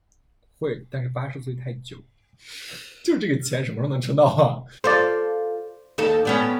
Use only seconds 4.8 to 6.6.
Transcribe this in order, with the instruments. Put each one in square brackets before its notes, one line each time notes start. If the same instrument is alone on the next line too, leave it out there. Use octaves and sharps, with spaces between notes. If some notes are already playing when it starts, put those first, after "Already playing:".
[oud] F4 A4 [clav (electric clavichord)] C5 D5
[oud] D#2 D#4 A4
G3 B3 C#4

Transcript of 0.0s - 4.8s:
会，但是八十岁太久，就是这个钱什么时候能挣到啊？